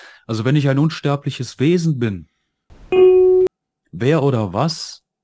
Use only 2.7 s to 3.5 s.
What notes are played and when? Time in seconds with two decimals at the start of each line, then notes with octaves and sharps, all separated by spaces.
2.92 F#4